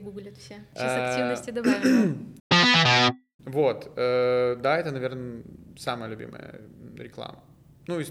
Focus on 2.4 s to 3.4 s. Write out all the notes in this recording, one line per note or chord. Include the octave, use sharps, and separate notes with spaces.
F3
B3
E3
B2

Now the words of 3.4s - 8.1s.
Вот, э, да, это, наверное, самая любимая реклама. Ну, из